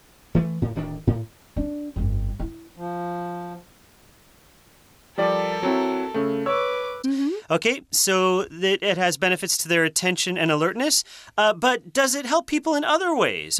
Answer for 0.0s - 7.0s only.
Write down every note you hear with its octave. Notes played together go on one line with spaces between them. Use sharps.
E3 A3
A2
D1 D2 D#3 D4
A2
D4
G1 F2
E4
F3
F3 G3 A4 A#4 D5
F#3 C4 E4
C#3 A3
B4 C#5 D6 E6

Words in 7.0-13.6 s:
Mm -hmm. Okay, so that it has benefits to their attention and alertness, uh, but does it help people in other ways?